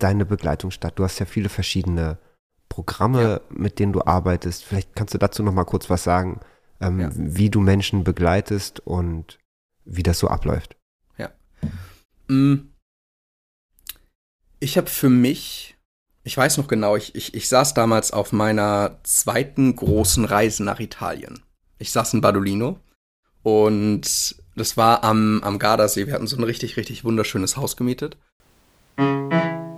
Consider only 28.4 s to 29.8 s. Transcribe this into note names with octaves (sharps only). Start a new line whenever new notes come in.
C#3
E3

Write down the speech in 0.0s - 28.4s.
deine Begleitung statt? Du hast ja viele verschiedene Programme, ja. mit denen du arbeitest. Vielleicht kannst du dazu noch mal kurz was sagen, ähm, ja. wie du Menschen begleitest und wie das so abläuft. Ja. Mm. Ich habe für mich, ich weiß noch genau, ich, ich, ich saß damals auf meiner zweiten großen Reise nach Italien. Ich saß in Badolino und das war am, am Gardasee. Wir hatten so ein richtig, richtig wunderschönes Haus gemietet,